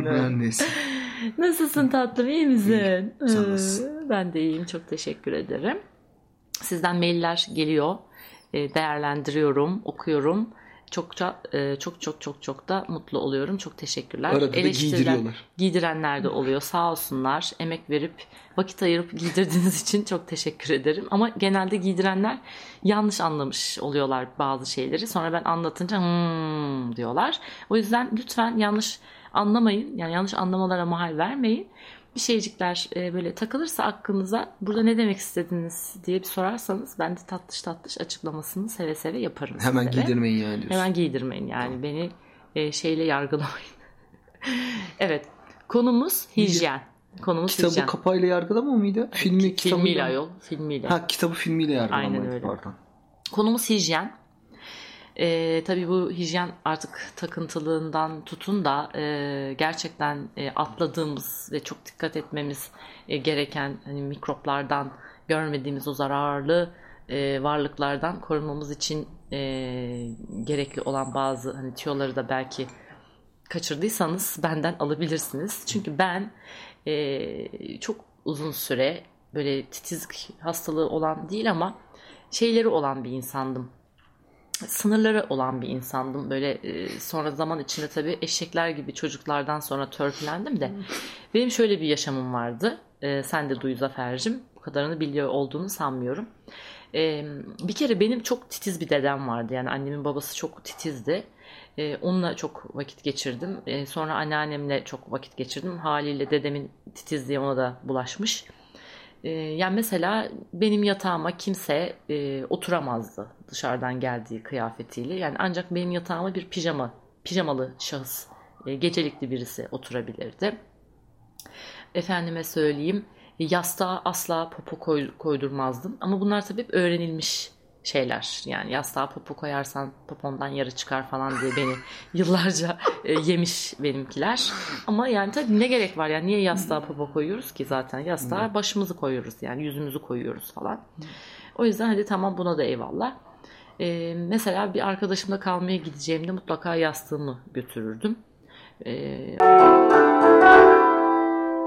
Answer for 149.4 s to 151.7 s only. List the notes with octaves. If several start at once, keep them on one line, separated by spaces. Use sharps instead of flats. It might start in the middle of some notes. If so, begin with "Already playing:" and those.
Already playing: F#3 A4
A3 C4 E4
A3 D4 G4
A3 E4
F#4
A3 E4 G4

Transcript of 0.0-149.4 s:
mi? Yani neyse. Nasılsın tatlım iyi misin? İyi, ben de iyiyim çok teşekkür ederim. Sizden mailler geliyor. Ee, değerlendiriyorum, okuyorum. Çokça e, çok çok çok çok da mutlu oluyorum. Çok teşekkürler. Arada da giydiriyorlar. Giydirenler de oluyor. Sağ olsunlar. Emek verip vakit ayırıp giydirdiğiniz için çok teşekkür ederim. Ama genelde giydirenler yanlış anlamış oluyorlar bazı şeyleri. Sonra ben anlatınca hmm diyorlar. O yüzden lütfen yanlış anlamayın. Yani yanlış anlamalara mahal vermeyin bir şeycikler e, böyle takılırsa aklınıza burada ne demek istediniz diye bir sorarsanız ben de tatlış tatlış açıklamasını seve seve yaparım. Hemen sizlere. giydirmeyin yani diyorsun. Hemen giydirmeyin yani tamam. beni e, şeyle yargılamayın. evet konumuz hijyen. Konumuz kitabı hijyen. kapağıyla yargılama mıydı? Filmi kitabıyla. Filmiyle ayol. Filmiyle. Ha kitabı filmiyle yargılamaydı. Aynen öyle. Pardon. Konumuz hijyen. E, tabii bu hijyen artık takıntılığından tutun da e, gerçekten e, atladığımız ve çok dikkat etmemiz e, gereken hani mikroplardan görmediğimiz o zararlı e, varlıklardan korunmamız için e, gerekli olan bazı hani tüyoları da belki kaçırdıysanız benden alabilirsiniz. Çünkü ben e, çok uzun süre böyle titizlik hastalığı olan değil ama şeyleri olan bir insandım sınırları olan bir insandım. Böyle e, sonra zaman içinde tabii eşekler gibi çocuklardan sonra törpülendim de. Benim şöyle bir yaşamım vardı. E, sen de duy Zafer'cim. Bu kadarını biliyor olduğunu sanmıyorum. E, bir kere benim çok titiz bir dedem vardı. Yani annemin babası çok titizdi. E, onunla çok vakit geçirdim. E, sonra anneannemle çok vakit geçirdim. Haliyle dedemin titizliği ona da bulaşmış. Ee, yani mesela benim yatağıma kimse e, oturamazdı dışarıdan geldiği kıyafetiyle. Yani ancak benim yatağıma bir pijama, pijamalı şahıs, e, gecelikli birisi oturabilirdi. Efendime söyleyeyim yastığa asla popo koy, koydurmazdım. Ama bunlar tabii öğrenilmiş şeyler. Yani yastığa popo koyarsan popondan yarı çıkar falan diye beni yıllarca e, yemiş benimkiler. Ama yani tabii ne gerek var yani niye yastığa popo koyuyoruz ki zaten yastığa başımızı koyuyoruz yani yüzümüzü koyuyoruz falan. O yüzden hadi tamam buna da eyvallah. Ee, mesela bir arkadaşımla kalmaya gideceğimde mutlaka yastığımı götürürdüm. Ee,